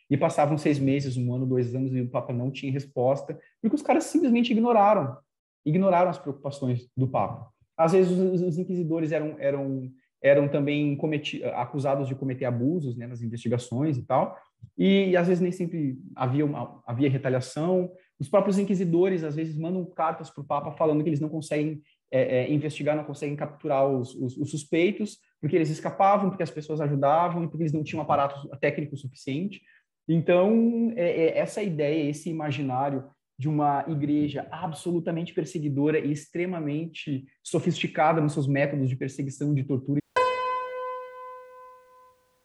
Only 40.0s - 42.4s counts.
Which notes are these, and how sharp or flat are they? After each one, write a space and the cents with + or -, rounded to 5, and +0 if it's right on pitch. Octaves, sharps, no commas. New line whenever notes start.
B4 +45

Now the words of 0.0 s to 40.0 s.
E passavam seis meses, um ano, dois anos, e o Papa não tinha resposta, porque os caras simplesmente ignoraram, ignoraram as preocupações do Papa. Às vezes os, os inquisidores eram, eram, eram também cometi, acusados de cometer abusos né, nas investigações e tal, e, e, às vezes nem sempre havia, uma, havia retaliação. Os próprios inquisidores às vezes mandam cartas para o Papa falando que eles não conseguem é, é, investigar, não conseguem capturar os, os, os, suspeitos, porque eles escapavam, porque as pessoas ajudavam e porque eles não tinham aparato técnico suficiente. Então, é, é essa ideia, esse imaginário de uma igreja absolutamente perseguidora e extremamente sofisticada nos seus métodos de perseguição, de tortura